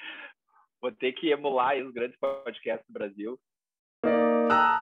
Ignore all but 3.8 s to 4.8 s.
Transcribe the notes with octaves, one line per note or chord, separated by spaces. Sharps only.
A#3 D#4 D5
G5 A5 A#5 D#6 E6 F#6